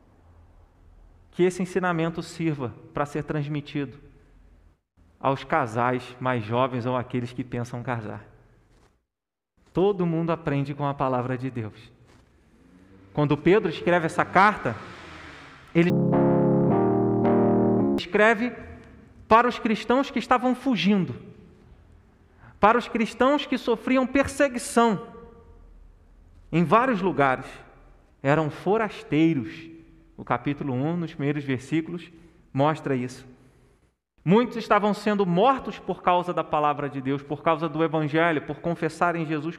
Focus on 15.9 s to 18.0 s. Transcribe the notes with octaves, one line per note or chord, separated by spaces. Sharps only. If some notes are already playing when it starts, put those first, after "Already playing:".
Already playing: C#3 F3 G#3
C#3 F3 G#3
A#2 G3 A#3 D#4 G4
A#2 G3 A#3 D#4 G4
G#3 C#4 F4